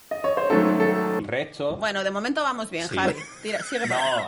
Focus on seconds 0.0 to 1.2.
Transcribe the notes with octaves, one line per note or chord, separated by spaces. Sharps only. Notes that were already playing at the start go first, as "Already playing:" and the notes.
D#5
C#5
C5
G#2 D#3 F#3 A3 C#4 A4
A4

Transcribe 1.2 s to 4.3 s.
el resto... Bueno, de momento vamos bien, Sí. Javi. Tira, sigue por No, ahí.